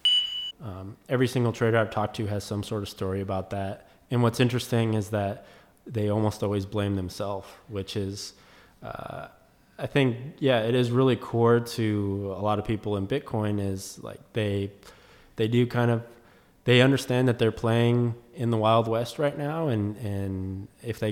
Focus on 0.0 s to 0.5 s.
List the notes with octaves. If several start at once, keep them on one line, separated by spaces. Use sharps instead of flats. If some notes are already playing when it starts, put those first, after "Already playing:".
F#7